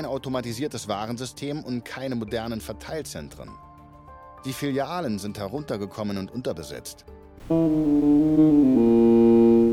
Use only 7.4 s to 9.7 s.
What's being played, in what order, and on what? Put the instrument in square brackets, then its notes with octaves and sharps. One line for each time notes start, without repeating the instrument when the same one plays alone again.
[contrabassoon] E3
D#3
D3
D3
D#3
D#3
D3
C3
A#2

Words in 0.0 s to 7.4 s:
automatisiertes Warensystem und keine modernen Verteilzentren. Die Filialen sind heruntergekommen und unterbesetzt.